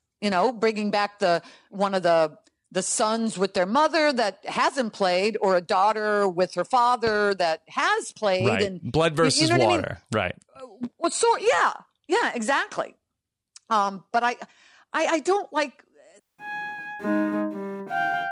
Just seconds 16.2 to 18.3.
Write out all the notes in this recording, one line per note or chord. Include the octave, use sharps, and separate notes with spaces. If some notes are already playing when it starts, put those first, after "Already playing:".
G#5
G#3 D#4
G3
F5 G5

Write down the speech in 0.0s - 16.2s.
you know, bringing back the, one of the, the sons with their mother that hasn't played or a daughter with her father that has played Right. and Blood versus you know what I mean? water. Right. what sort? Yeah, yeah, exactly. Um, but I, I, I don't like